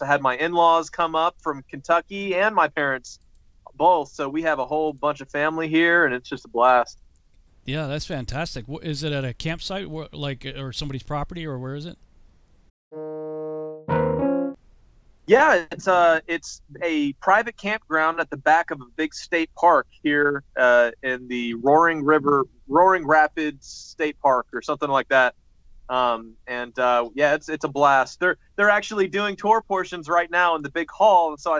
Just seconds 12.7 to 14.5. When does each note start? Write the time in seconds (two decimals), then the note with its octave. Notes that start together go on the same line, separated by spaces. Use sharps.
12.92 D#3
13.88 D#2 C4 A#4 B4
14.19 F3 C#4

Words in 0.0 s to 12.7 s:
I had my in-laws come up from Kentucky and my parents both, so we have a whole bunch of family here, and it's just a blast. Yeah, that's fantastic. Is it at a campsite, like, or somebody's property, or where is it?